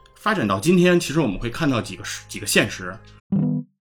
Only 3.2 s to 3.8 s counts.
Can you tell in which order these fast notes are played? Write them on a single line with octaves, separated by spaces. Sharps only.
G3 D#3 C#4 B3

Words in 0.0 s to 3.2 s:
发展到今天，其实我们会看到几个几个现实，